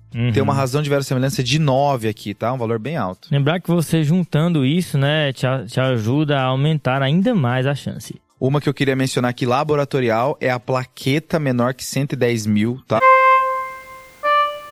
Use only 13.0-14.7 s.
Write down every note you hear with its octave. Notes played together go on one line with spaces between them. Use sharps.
C5
D5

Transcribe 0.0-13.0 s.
Uhum. Tem uma razão de verossimilhança de 9 aqui, tá? Um valor bem alto. Lembrar que você juntando isso, né, te, te ajuda a aumentar ainda mais a chance. Uma que eu queria mencionar aqui, laboratorial, é a plaqueta menor que 110 mil, tá?